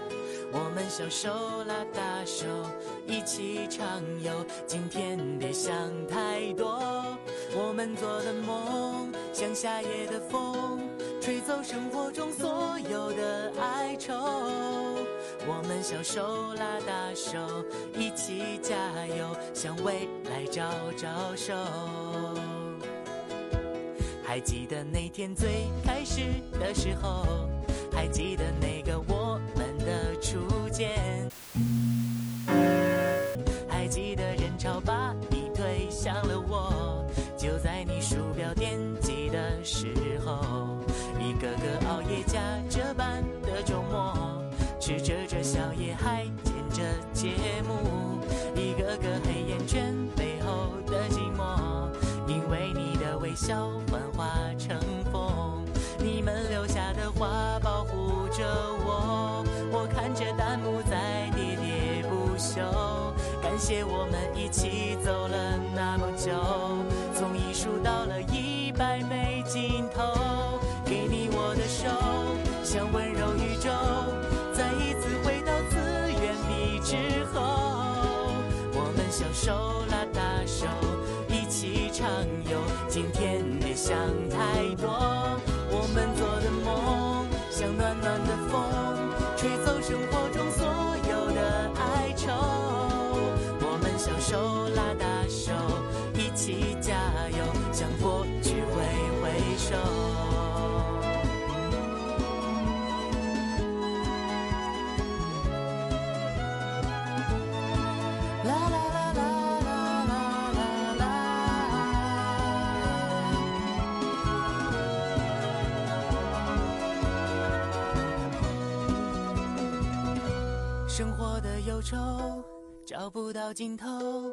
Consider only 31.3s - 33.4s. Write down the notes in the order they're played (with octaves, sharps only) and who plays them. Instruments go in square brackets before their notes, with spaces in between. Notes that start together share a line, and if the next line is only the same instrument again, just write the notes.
[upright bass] B2 A#3
[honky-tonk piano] G2 F3 [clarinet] C#5